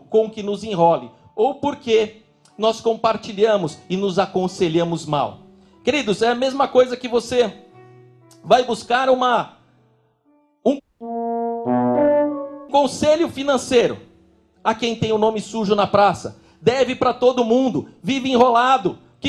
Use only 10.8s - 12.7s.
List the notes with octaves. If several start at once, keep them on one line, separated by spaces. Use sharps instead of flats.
A#3
B2
D4
C#5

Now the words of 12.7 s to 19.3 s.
conselho financeiro a quem tem o nome sujo na praça, deve para todo mundo, vive enrolado. O que,